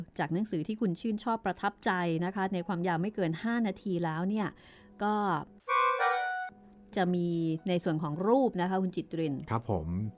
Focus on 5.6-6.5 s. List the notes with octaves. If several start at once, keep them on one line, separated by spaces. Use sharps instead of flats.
B4 C5 C#6 D6
A#4 B4 D5 F#5 G5
F#5